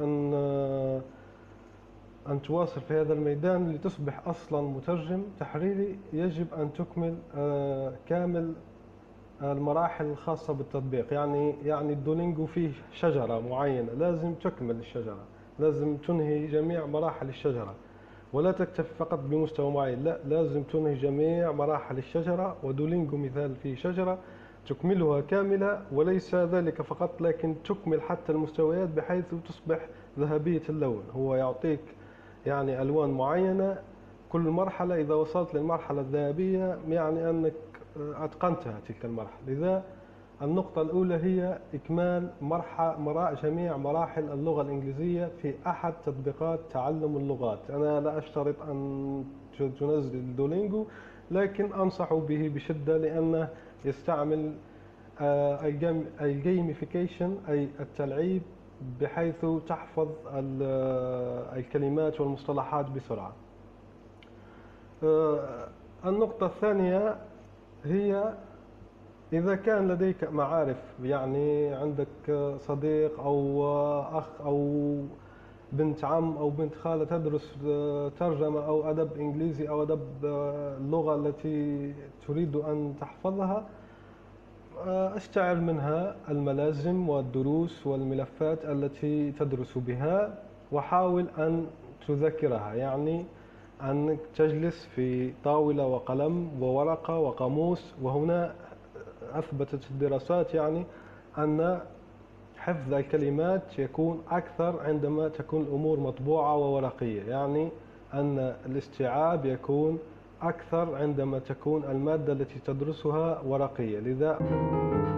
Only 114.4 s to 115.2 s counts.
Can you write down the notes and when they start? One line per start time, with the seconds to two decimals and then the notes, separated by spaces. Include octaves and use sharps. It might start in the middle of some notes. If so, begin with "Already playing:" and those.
Already playing: E2 C3 D#3 C5
114.52 A#4
114.73 G#4
114.92 G2 D#3 A4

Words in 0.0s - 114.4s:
أن آه، أن تواصل في هذا الميدان لتصبح أصلا مترجم تحريري. يجب أن تكمل كامل المراحل الخاصة بالتطبيق. يعني يعني الدولينجو فيه شجرة معينة. لازم تكمل الشجرة. لازم تنهي جميع مراحل الشجرة. ولا تكتفي فقط بمستوى معين. لا لازم تنهي جميع مراحل الشجرة. ودولينجو مثال فيه شجرة تكملها كاملة وليس ذلك فقط لكن تكمل حتى المستويات بحيث تصبح ذهبية اللون. هو يعطيك يعني ألوان معينة. كل مرحلة إذا وصلت للمرحلة الذهبية يعني أنك أتقنتها تلك المرحلة. لذا النقطة الأولى هي إكمال مرحلة جميع مراحل اللغة الإنجليزية في أحد تطبيقات تعلم اللغات. أنا لا أشترط أن تنزل الدولينجو لكن أنصح به بشدة لأنه يستعمل آه، الجيميفيكيشن أي التلعيب بحيث تحفظ الكلمات والمصطلحات بسرعة. آه، النقطة الثانية هي إذا كان لديك معارف يعني عندك صديق أو أخ أو بنت عم أو بنت خالة تدرس ترجمة أو أدب إنجليزي أو أدب اللغة التي تريد أن تحفظها أستعر منها الملازم والدروس والملفات التي تدرس بها وحاول أن تذكرها. يعني أنك تجلس في طاولة وقلم وورقة وقاموس وهنا أثبتت الدراسات يعني أن حفظ الكلمات يكون أكثر عندما تكون الأمور مطبوعة وورقية يعني أن الاستيعاب يكون أكثر عندما تكون المادة التي تدرسها ورقية. لذا